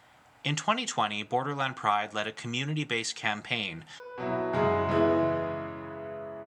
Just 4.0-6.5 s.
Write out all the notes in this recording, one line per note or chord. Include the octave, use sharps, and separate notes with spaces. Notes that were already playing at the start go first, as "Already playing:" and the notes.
Already playing: B4
B2 F#3 E4
F#2 C#3 G#3 E4 G#4
C#3 E3 G#3 B3 E4